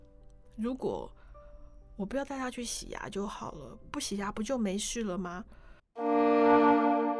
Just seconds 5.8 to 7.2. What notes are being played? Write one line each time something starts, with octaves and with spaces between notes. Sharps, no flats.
A#3 D4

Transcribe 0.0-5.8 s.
如果。我不要带他去洗牙就好了，不洗牙不就没事了吗？